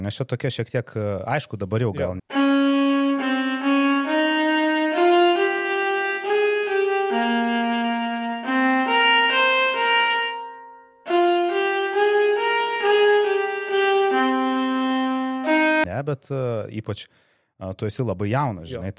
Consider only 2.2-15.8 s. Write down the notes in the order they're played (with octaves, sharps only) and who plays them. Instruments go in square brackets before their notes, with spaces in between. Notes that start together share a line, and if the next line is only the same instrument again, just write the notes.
[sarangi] C#4
C4
C#4
D#4
F4
G4
G#4
G4
A#3
C4
A#4
C5
A#4
F4
G4
G#4
A#4
G#4
G4
G4
C4
D#4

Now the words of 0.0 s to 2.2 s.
Nes čia tokia šiek tiek, aišku, dabar jau gal jo.